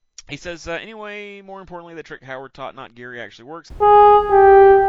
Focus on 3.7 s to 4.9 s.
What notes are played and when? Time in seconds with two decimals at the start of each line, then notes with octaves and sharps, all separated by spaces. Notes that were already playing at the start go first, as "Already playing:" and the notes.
3.81 G#4
4.31 G4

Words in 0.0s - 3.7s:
he says, uh, anyway, more importantly, the trick Howard taught not Gary actually works.